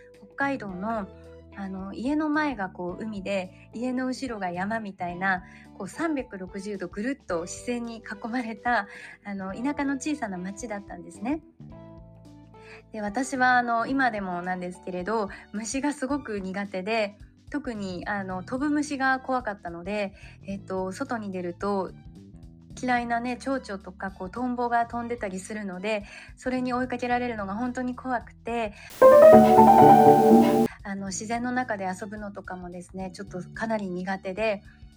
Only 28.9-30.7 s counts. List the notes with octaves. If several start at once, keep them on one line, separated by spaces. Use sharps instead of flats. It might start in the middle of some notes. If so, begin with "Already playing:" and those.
C5
D5
D#5
D2 F#5
D2 A5
G5
D3 F#5
G5
D3
A#1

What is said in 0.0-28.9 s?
北海道のあの家の前がこう海で家の後ろが山みたいな こう360度ぐるっと自然に囲まれた あの田舎の小さな町だったんですね。で私はあの今でもなんですけれど虫がすごく苦手で特にあの飛ぶ虫が怖かったので、えっと、外に出ると嫌いなね蝶々とかこうトンボが飛んでたりするのでそれに追いかけられるのが本当に怖くて